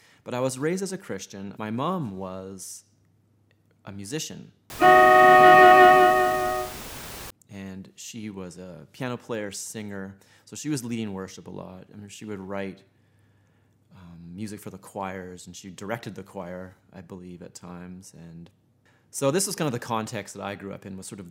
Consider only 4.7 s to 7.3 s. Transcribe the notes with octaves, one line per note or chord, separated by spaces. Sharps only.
F#4 D#5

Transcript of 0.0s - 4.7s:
but I was raised as a Christian. My mom was a musician